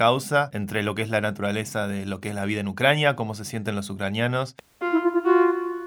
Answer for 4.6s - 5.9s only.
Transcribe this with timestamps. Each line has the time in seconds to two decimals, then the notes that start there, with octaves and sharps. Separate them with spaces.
4.81 F4
4.92 E4
5.03 F4
5.14 F4
5.24 F4 F#4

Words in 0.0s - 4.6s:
causa entre lo que es la naturaleza de lo que es la vida en Ucrania, cómo se sienten los ucranianos.